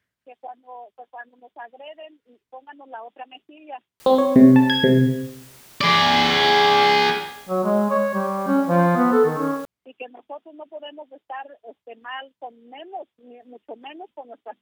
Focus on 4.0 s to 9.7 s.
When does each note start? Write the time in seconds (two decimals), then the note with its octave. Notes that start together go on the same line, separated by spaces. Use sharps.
4.06 C4
4.18 C#5
4.36 C3
4.56 A5
4.70 G#6
4.84 C3
5.81 G#4 D5
7.49 F#3
7.64 G#3
7.90 C#5
8.14 G3
8.47 C#4
8.67 F3
8.96 B3
9.12 A4
9.25 D#3
9.38 C#4